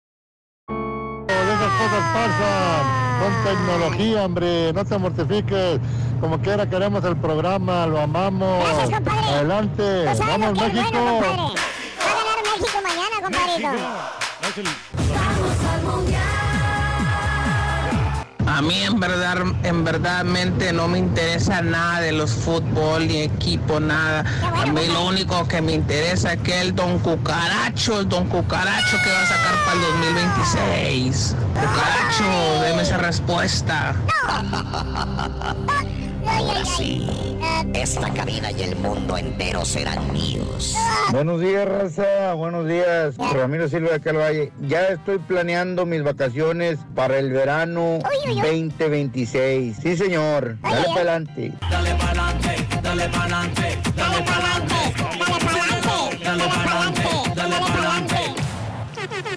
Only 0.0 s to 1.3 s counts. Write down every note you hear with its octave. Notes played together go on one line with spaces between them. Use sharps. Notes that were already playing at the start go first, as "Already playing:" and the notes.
C#2 A3 C#6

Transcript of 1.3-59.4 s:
De esas cosas pasan. Con tecnología, hombre. No te mortifiques. Como quiera queremos el programa, lo amamos. Gracias, compadre. Adelante. Sabes Vamos, México. bueno, compadre. Va a ganar México mañana, compadrito. A mí en verdad, en verdadmente no me interesa nada de los fútbol ni equipo, nada. A mí lo único que me interesa es que el Don Cucaracho, el Don Cucaracho que va a sacar para el 2026. Cucaracho, deme esa respuesta. Ahora sí, esta cabina y el mundo entero serán míos. Buenos días, raza. Buenos días. Ramiro Silva de Calvalle. Ya estoy planeando mis vacaciones para el verano 2026. Sí, señor. Dale para adelante. Dale pa'lante, dale pa'lante, dale pa'lante, dale pa'lante, dale pa'lante, dale pa'lante.